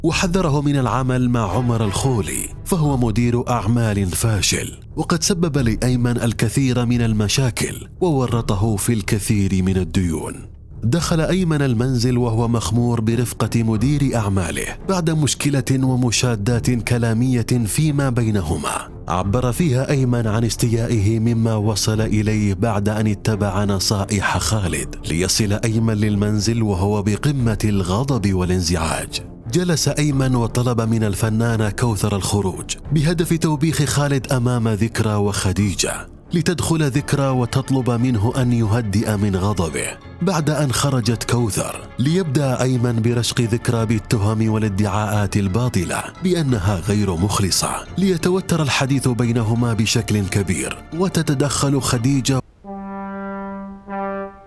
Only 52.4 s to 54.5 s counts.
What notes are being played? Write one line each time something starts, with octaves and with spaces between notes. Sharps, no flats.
G3
G3